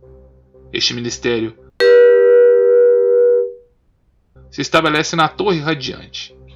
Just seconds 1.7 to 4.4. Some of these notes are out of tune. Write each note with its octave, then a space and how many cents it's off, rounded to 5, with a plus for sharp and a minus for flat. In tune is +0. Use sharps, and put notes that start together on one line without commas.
G4 +0 B4 -40